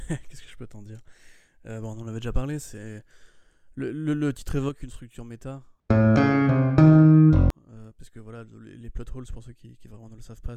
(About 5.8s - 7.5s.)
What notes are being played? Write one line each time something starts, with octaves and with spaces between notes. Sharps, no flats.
A2
C#3
C3
D#3
F1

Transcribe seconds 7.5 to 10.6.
euh, parce que voilà, les, plot holes, pour ceux qui, vraiment ne le savent pas,